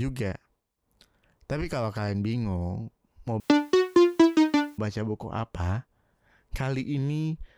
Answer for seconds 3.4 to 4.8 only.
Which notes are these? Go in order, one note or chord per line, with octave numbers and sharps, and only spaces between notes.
D4
F#4
F4
E4
D#4
D4